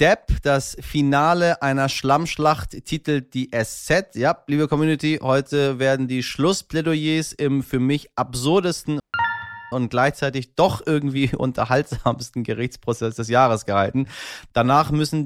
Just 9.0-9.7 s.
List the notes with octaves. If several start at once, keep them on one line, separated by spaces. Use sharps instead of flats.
F6
A#5
A6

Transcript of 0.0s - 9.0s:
Depp. Das Finale einer Schlammschlacht titelt die SZ. Ja, liebe Community, heute werden die Schlussplädoyers im für mich absurdesten